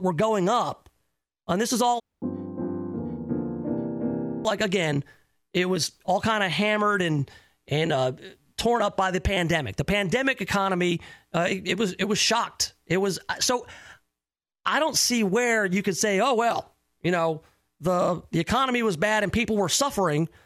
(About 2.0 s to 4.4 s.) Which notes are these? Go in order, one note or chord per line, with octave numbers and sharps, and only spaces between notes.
G2 F3 C4
G2 F3 C4
E2 D3 F3 A#3
E2 D3 F3 A#3
C3 E3 A#3 D4
C3 E3 A#3 D4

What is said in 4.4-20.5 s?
like, again, it was all kind of hammered and, and uh, torn up by the pandemic. The pandemic economy, uh, it, it, was it was shocked. It was so. I don't see where you could say, oh well, you know, the the economy was bad and people were suffering,